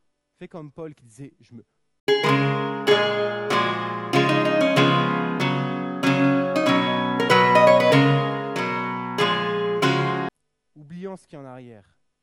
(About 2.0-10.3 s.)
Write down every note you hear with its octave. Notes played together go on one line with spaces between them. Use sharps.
G#4
F3 G#3 A#4
C#3
A#2 G#3 G#4
A#2 F3 G#3 F#4
C#3 F3 G#3 F4
D#4
D#4
C#4
C#3 F3 G#3 B3
C#3 F#3
C#3 F#3 C#4
D#4
B2 F#3 C#4
A#4
B2 F#3 B4
D#5
C#5
B4
C#3 G#3 A#4
B2 F#3
A#2 F3 G#3 G#4
C#3 F3 G#3 F#4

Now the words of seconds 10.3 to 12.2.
oubliant ce qui est en arrière,